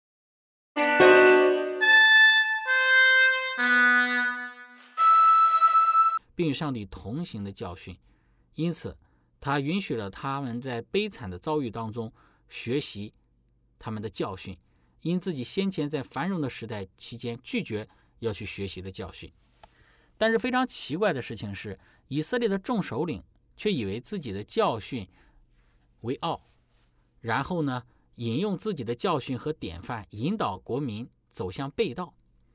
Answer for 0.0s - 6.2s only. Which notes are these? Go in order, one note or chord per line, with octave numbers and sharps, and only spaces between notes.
B3 D4
F#4 C5 D#5
A5
C5
B3
E6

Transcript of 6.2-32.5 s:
并与上帝同行的教训。因此，他允许了他们在悲惨的遭遇当中学习他们的教训，因自己先前在繁荣的时代期间拒绝要去学习的教训。但是非常奇怪的事情是，以色列的众首领却以为自己的教训。为傲，然后呢，引用自己的教训和典范，引导国民走向背道。